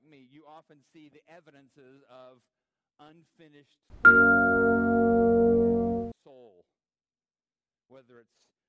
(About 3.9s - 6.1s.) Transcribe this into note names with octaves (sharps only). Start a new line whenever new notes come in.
F#2 A#3 F6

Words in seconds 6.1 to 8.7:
soul. Whether it's